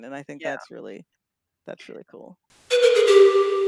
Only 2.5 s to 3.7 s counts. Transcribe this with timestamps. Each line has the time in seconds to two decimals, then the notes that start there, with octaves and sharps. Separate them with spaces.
2.71 B4
2.82 A#4
2.95 G#4
3.07 G4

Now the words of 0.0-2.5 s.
And I think Yeah. that's really, that's really cool.